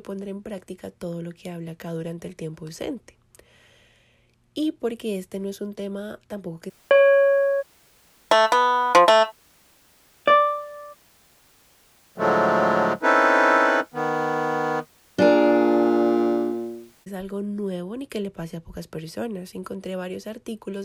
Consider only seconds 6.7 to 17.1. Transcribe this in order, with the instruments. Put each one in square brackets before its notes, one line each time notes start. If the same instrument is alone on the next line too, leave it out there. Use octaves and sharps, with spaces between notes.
[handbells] C#5
[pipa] A3
B3
F3
A3
[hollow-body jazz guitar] D5
[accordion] A2 D3 F3 F#3 G#3 A3
C4 C#4 D#4 E4 A4 B4
D#3 B3
[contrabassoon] A#2 [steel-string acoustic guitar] D4 G#4 A#4